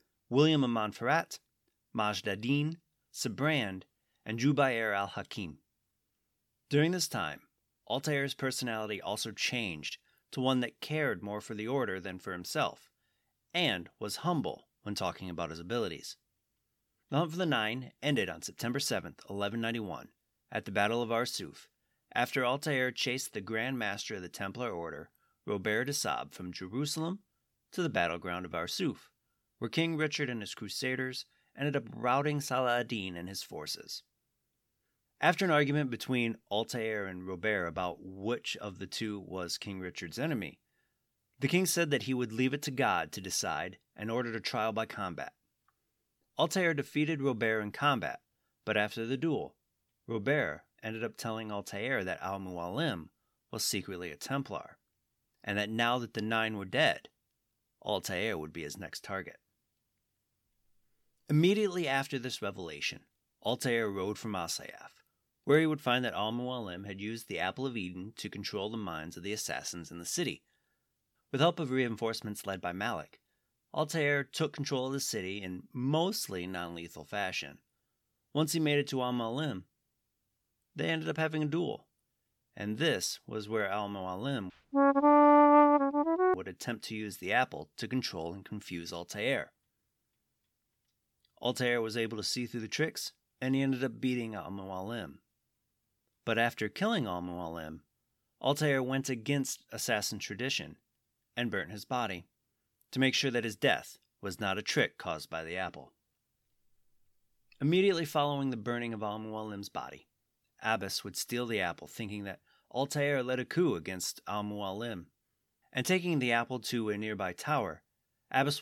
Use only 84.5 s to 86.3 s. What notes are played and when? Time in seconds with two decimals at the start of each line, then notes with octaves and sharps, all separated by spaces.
84.73 C#4
84.94 C#4
85.01 D4
85.79 C#4
85.92 D4
86.05 E4
86.17 F#4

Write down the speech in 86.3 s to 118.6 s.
would attempt to use the apple to control and confuse Altair. Altair was able to see through the tricks, and he ended up beating Al Mualim. But after killing Al Mualim, Altair went against assassin tradition and burnt his body to make sure that his death was not a trick caused by the apple. Immediately following the burning of Al Mualim's body, Abbas would steal the apple, thinking that Altair led a coup against Al Mualim. And taking the apple to a nearby tower, Abbas